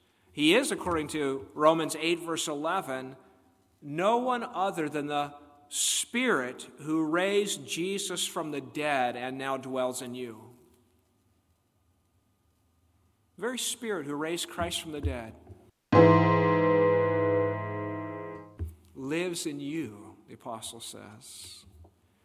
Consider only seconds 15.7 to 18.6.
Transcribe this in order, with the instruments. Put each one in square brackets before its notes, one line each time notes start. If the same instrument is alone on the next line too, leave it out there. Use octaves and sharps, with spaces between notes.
[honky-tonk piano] G#2 E3 [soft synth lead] B4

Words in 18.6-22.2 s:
lives in you, the apostle says.